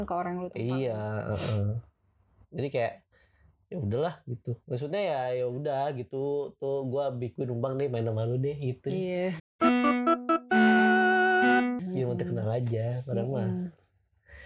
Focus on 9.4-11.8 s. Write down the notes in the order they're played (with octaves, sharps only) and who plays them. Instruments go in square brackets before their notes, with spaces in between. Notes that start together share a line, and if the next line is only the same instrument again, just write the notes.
[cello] B3 [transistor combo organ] E4
[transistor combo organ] D4
E4
E4
[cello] A3 [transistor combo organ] F#4
[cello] B3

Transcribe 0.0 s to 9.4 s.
ke orang yang lu tumpang. Iya. Jadi kayak ya udahlah gitu. Maksudnya ya ya udah gitu. Tuh gua bikin numpang deh main sama lu deh gitu. Iya.